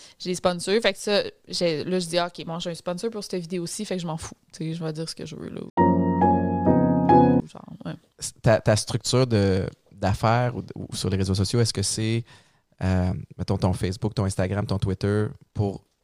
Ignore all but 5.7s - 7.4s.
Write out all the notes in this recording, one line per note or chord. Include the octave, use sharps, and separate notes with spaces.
F#2 F3 A#3 C#4 A#5
F#2 F3 A#3 C#4 G#5
F2 C#3 F3 B3 D#4
F2 C#3 F3 B3 D#4 G#5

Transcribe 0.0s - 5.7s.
j'ai des sponsors. Fait que ça, là, je dis, ah, OK, moi, j'ai un sponsor pour cette vidéo-ci, fait que je m'en fous. Tu sais, je vais dire ce que je veux, là.